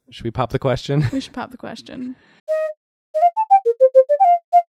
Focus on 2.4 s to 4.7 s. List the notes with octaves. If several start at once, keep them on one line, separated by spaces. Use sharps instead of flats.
D#5
D#5
F5
A5
G5
A#4
C5
C5
D5
G5
F5
F5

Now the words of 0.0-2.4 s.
Should we pop the question? We should pop the question.